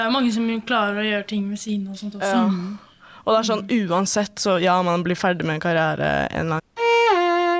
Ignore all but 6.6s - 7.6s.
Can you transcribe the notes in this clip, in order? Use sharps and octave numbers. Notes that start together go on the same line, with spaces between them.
A#4
F4